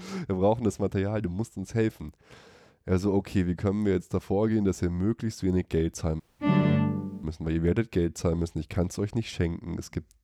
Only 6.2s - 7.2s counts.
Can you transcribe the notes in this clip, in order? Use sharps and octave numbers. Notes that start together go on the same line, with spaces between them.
G2 D3 F#3 A3 D4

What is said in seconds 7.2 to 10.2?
müssen, weil ihr werdet Geld zahlen müssen, ich kann es euch nicht schenken, es gibt